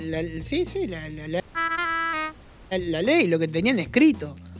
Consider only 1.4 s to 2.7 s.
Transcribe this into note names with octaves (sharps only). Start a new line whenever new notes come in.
E4
E4
F4
E4
D#4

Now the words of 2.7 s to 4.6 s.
ley, lo que tenían escrito.